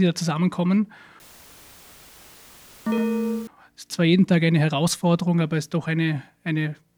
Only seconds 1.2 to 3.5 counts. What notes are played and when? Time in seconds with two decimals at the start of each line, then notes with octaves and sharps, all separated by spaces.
2.86 A3
2.92 A#4
2.98 A3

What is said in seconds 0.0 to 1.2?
die da zusammenkommen.